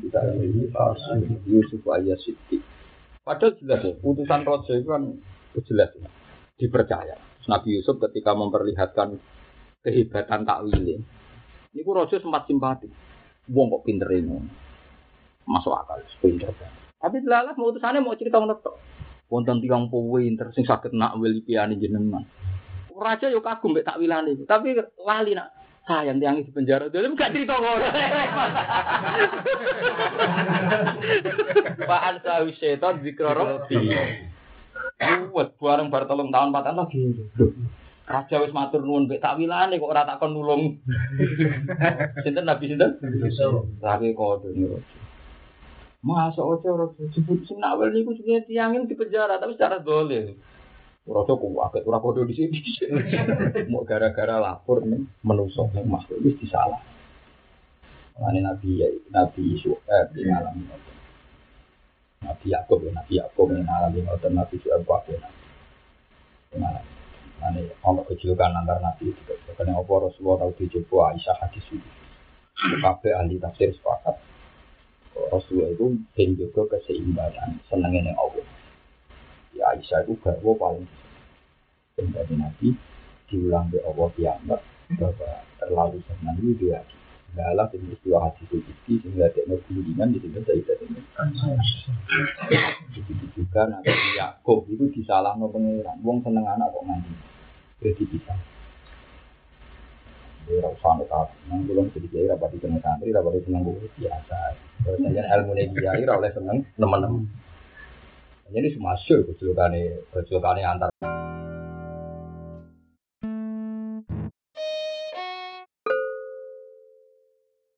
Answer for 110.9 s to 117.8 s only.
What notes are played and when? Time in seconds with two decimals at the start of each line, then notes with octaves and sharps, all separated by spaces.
111.02 E1 D5 F#5 C6 F6 D7
113.23 A3
114.09 E2 A2 D#3 G#3
114.57 D#5
115.15 F#4
115.86 A4 C5